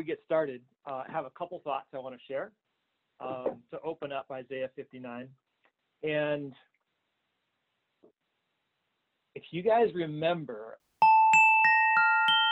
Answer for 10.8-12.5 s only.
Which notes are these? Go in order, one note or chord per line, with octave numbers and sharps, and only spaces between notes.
A5
E7
A#6
F6
G7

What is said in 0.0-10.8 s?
get started, uh, have a couple thoughts I want to share um, to open up Isaiah 59. And if you guys remember